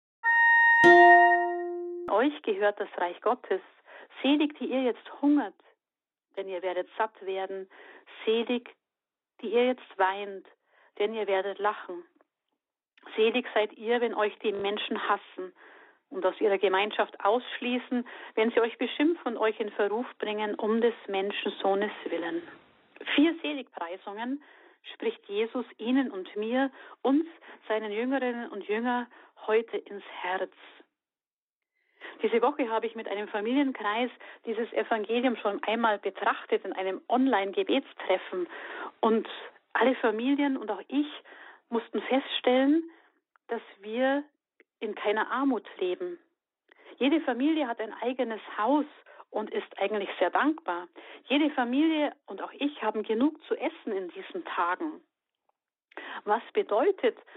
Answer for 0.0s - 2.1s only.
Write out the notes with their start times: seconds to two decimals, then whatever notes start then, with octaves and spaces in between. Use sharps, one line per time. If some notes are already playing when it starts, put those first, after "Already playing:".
0.25 A#5
0.84 F4